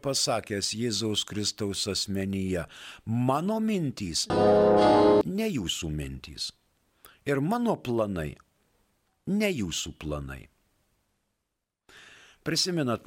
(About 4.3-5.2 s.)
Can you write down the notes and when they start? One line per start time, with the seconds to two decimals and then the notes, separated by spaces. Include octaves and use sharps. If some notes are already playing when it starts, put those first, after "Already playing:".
Already playing: F2 G#2 F3 B3 F4
4.77 A#2 F3 G#3 D4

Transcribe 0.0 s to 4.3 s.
pasakęs Jėzaus Kristaus asmenyje, mano mintys,